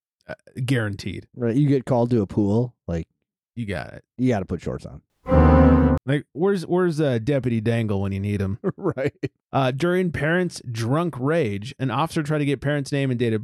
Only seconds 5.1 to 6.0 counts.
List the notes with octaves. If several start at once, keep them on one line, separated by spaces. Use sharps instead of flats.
D#2 D3 D#3 F3 B3 C4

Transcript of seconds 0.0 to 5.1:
Uh, guaranteed. Right, you get called to a pool, like You got it. you got to put shorts on.